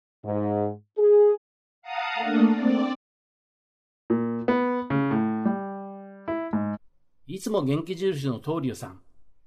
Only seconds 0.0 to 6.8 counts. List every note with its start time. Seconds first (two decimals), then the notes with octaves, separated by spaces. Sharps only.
0.24 G#2
0.98 G#4
1.82 F5 F#5 A5 A#5 D#6
2.14 A3 A#3 D4
2.50 C4 D5
4.10 A#2
4.48 B3
4.90 C#3
5.11 A2
5.45 G3
6.28 E4
6.53 G#2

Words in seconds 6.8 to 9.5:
いつも元気印の東龍さん。